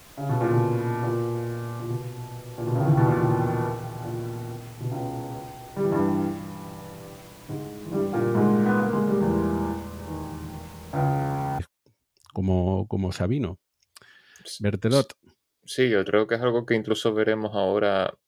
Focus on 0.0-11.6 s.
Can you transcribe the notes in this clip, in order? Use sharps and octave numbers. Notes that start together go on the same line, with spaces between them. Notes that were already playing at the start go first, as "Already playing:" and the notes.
C#3
B2
A#2
B2
A#2
A#2
B2
A#2
B2
C#2 C#3
E3
D#2 D#3
B2
A#2
B2
A#2
B2
C#2 C#3
G3
E3
G2 G3
G#2 G#3
E3
G2 G3
A#2 A#3
G#2 G#3
B3
A#3
G#3
G3
E2 E3
D#2 D#3
C#2 C#3